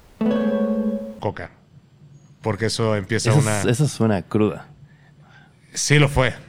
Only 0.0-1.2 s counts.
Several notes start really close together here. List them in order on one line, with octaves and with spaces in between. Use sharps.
A3 B3 C#5 C5 G#3